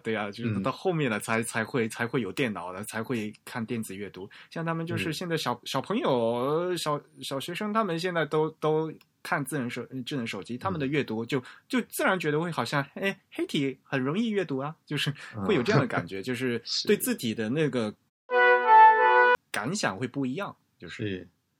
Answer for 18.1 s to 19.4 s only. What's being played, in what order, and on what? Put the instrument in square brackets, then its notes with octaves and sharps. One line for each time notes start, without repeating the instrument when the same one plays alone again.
[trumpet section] B3 F#4 B4
A4
B3 F#4 B4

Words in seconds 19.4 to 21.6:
感想会不一样。就是是，